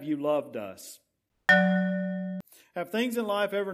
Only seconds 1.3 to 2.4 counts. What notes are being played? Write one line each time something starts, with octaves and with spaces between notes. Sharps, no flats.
F#3 D5 F#6